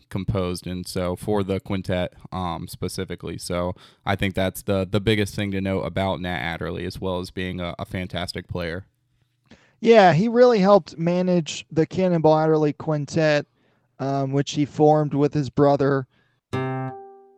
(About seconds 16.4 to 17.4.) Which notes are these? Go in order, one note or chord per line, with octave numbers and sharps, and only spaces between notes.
C3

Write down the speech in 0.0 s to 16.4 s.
composed. And so for the quintet um, specifically. So I think that's the, the biggest thing to note about Nat Adderley, as well as being a, a fantastic player. Yeah, he really helped manage the Cannonball Adderley Quintet, um, which he formed with his brother,